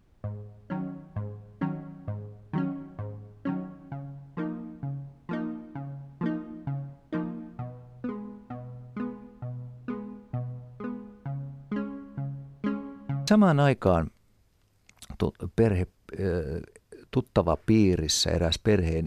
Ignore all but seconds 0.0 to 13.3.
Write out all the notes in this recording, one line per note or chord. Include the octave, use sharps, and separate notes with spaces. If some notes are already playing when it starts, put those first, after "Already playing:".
G#2
D#3 F#3 C#4
G#2
D#3 F#3 C#4
G#2
D#3 F#3 C#4
G#2
D#3 F#3 C#4
C#3
F3 A#3 D#4
C#3
F3 A#3 D#4
C#3
F3 A#3 D#4
C#3
F3 A#3 D#4
B2
G#3 B3
B2
G#3 B3
B2
G#3 B3
B2
G#3 B3
C#3
G#3 C#4
C#3
G#3 C#4
C#3